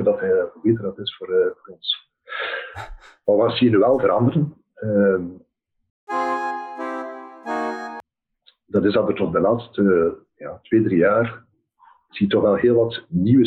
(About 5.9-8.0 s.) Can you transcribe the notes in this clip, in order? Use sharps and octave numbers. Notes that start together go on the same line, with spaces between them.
C4 F4 G#4 G#5
C4 E4 G4
A#3 D#4 F#4 G#5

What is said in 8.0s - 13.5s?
dat is dat er tot de laatste ja, twee, drie jaar zie je toch wel heel wat nieuwe